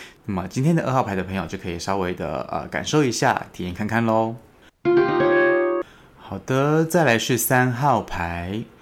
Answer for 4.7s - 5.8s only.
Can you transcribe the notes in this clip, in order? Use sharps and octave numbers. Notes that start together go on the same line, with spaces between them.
F4
G4
D#4
C#5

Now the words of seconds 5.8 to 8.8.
好的，再来是三号牌，